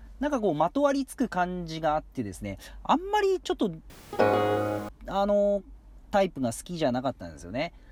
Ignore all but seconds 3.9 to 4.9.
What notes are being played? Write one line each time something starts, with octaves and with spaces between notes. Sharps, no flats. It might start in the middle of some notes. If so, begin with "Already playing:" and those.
G#4
G#2 G#3 C#4 A#4
G#4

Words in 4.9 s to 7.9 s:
あの、タイプが好きじゃなかったんですよね。